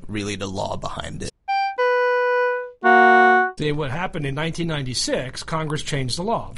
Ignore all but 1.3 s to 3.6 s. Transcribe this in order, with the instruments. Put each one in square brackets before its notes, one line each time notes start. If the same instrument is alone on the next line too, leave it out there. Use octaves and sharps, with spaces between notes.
[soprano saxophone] G5
B4
[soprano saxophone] A#3 [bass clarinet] F#4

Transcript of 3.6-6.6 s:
See, what happened in 1996, Congress changed the law.